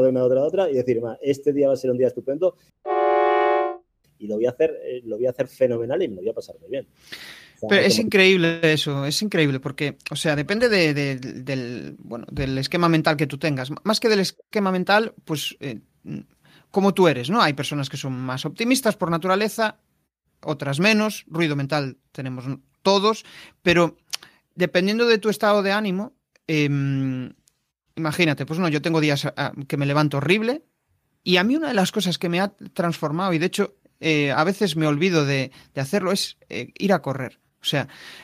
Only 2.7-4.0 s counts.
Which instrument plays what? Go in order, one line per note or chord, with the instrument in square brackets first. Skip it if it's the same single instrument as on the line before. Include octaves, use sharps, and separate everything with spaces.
[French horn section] F4 F#4 G#4 D5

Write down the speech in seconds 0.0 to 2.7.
de una a otra, a otra y decir, este día va a ser un día estupendo